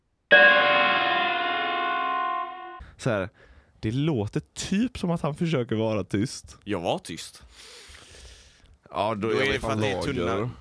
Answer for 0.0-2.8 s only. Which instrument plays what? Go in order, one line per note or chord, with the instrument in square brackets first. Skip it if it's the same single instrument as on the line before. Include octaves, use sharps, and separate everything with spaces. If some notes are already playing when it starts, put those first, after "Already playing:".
[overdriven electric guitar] F4 F#4 [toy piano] D5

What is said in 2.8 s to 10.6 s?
Så här, det låter typ som att han försöker vara tyst. jag var tyst. Ja, Då är det för att det är tunna.